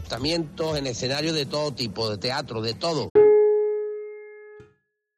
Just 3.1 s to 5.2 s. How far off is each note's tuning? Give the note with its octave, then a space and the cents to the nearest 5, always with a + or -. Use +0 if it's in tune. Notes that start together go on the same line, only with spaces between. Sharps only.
G#4 +25